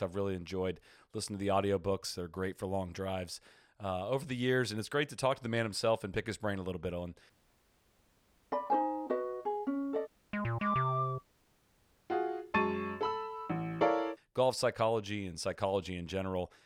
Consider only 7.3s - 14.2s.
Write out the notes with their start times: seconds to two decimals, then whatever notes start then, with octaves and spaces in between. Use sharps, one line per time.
8.52 D5 B5
8.70 D#4 F#4 C5 G#5
9.10 F#4 B4 D#5
9.45 G#4
9.67 C#4
9.93 A4 D5 D#5
10.33 G#3
10.45 A#2
10.61 G#3 D6
10.76 C3
12.10 F4 F#4 G#4
12.54 F#2 G#3 A5 C#6 A6 D#7
13.01 A4 B5 E6
13.50 A1
13.81 E4 A4 A#4 C#5 D5 F5